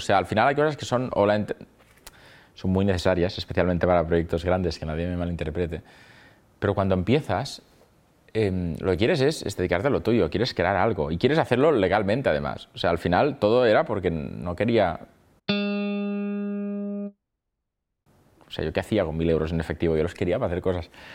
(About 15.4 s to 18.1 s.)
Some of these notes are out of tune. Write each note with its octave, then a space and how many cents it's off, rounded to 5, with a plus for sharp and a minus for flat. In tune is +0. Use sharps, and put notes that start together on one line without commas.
G#3 -40